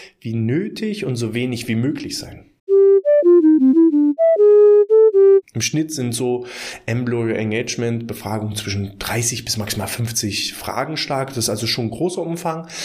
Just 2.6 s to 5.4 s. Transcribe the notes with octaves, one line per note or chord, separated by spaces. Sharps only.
G4
D5
F4
D#4
C4
E4
D4
E5
G#4
A4
G4